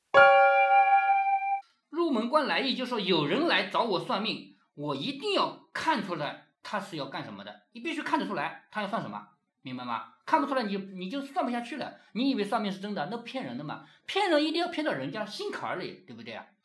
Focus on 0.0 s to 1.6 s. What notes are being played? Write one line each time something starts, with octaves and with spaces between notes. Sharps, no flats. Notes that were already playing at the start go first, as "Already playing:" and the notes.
C#5 G5 F6